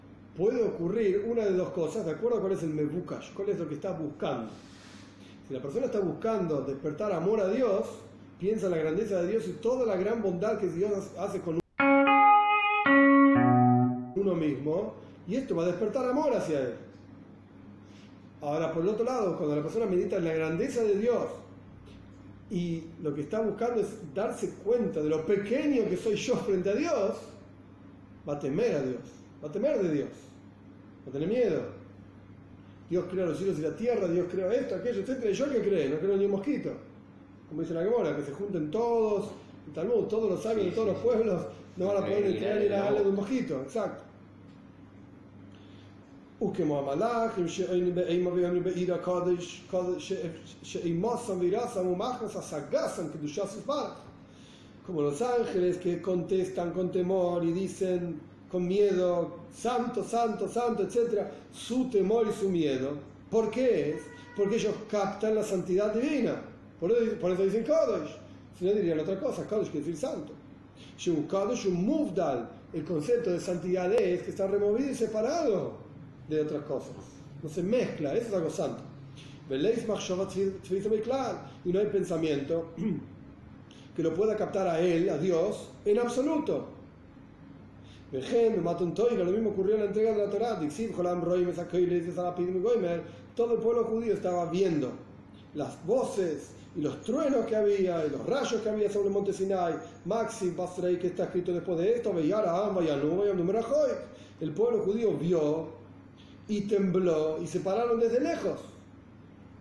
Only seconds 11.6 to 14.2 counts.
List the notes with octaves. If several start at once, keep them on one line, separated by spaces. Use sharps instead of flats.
C#4
G#4
C#4
B2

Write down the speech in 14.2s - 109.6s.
uno mismo, y esto va a despertar amor hacia Él. Ahora, por el otro lado, cuando la persona medita en la grandeza de Dios y lo que está buscando es darse cuenta de lo pequeño que soy yo frente a Dios, va a temer a Dios va a temer de Dios, va a tener miedo. Dios creó los cielos y la tierra, Dios creó esto, aquello, etc. yo que cree, no creo ni un mosquito. Como dice la Gemora, que se junten todos, el Talmud, todos los sabios de todos los pueblos, no van a poder entrar ni la ala de un mosquito, exacto. וכמו המלאכים שאין באימה ויאמרים בעיר הקודש שאימוסם וירסם ומחנס השגסם קדושת יתברך como los ángeles que contestan con temor y dicen con miedo, santo, santo, santo, etc., su temor y su miedo. ¿Por qué es? Porque ellos captan la santidad divina. Por eso, por eso dicen Kadosh. Si no dirían otra cosa, Kadosh quiere decir santo. Un Kadosh, un Muvdal, el concepto de santidad es que está removido y separado de otras cosas. No se mezcla, eso es algo santo. Y no hay pensamiento que lo pueda captar a él, a Dios, en absoluto. Lo mismo ocurrió en la entrega de la Torah. Todo el pueblo judío estaba viendo las voces y los truenos que había y los rayos que había sobre el monte Sinai. Maxi Basrei, que está escrito después de esto, el pueblo judío vio y tembló y se pararon desde lejos.